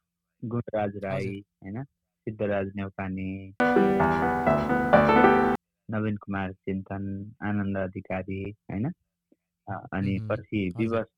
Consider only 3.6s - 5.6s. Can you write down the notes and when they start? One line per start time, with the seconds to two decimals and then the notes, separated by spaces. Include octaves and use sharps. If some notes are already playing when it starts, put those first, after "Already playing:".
Already playing: B3 D5
3.76 G3
4.00 E2
4.22 B3
4.47 D2 E5
4.69 B3
4.93 D2 D5
5.09 A4
5.16 B3
5.24 G4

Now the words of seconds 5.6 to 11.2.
नवीन कुमार चिन्तन आनन्द अधिकारी होइन? अनि पछि। विवश